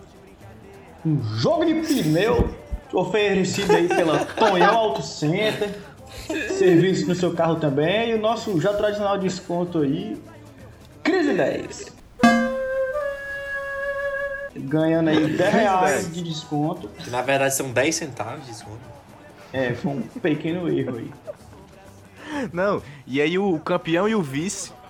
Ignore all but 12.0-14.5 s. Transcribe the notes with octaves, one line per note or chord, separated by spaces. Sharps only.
B4
A#3 C5
D5
C#5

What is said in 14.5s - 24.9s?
Ganhando aí 10 reais de desconto. Que na verdade são 10 centavos de desconto. É, foi um pequeno erro aí. Não, e aí o campeão e o vice